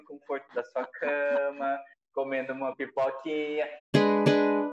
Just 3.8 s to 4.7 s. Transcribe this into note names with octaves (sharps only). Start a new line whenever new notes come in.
G#3 D4 G#4 B4
G#3 D4 G#4 B4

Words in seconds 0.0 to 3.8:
conforto da sua cama, comendo uma pipoquinha.